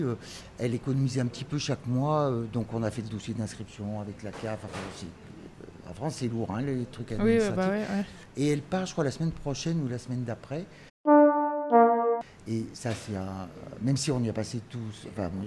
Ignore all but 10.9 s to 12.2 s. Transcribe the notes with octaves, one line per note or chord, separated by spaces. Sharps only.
D4
A#3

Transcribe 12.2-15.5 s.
Et ça, c'est un. Même si on y a passé tous, enfin,